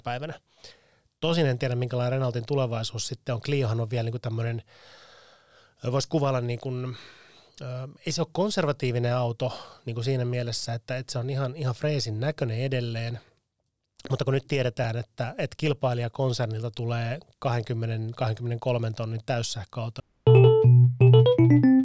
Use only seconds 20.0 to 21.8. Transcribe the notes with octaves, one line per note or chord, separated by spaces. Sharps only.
B2 A4
G4
A4
B2
B2 G4
A4
B4
B2 E4
D4
C4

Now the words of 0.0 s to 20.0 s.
päivänä. Tosin en tiedä, minkälainen Renaultin tulevaisuus sitten on. Cliohan on vielä niin kuin tämmöinen, voisi kuvailla niin kuin, ei se ole konservatiivinen auto niin kuin siinä mielessä, että, että se on ihan, ihan freesin näköinen edelleen, mutta kun nyt tiedetään, että, että kilpailijakonsernilta tulee 20-23 tonnin täyssähköauto